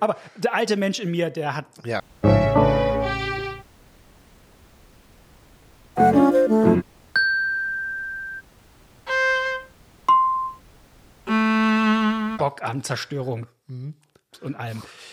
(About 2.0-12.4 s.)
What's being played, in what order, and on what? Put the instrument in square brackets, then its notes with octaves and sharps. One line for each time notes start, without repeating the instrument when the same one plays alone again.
[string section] A1 C#3 E5 [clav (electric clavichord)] G#2 F3 [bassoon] C#4
[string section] A1 C#3 B4 [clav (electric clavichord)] A3 D4
[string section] G4
[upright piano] F#1 A3 [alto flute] F#5
[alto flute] C#4 [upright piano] D4 F4
[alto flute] C5
A3
[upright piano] F#1 B1 F2
[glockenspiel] G6
[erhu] C5
[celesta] C6
[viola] A3